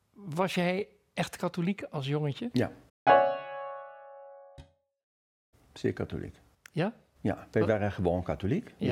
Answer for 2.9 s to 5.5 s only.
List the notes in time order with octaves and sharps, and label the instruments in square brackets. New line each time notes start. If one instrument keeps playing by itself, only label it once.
[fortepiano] C#5 D5 E5 F#5 G#5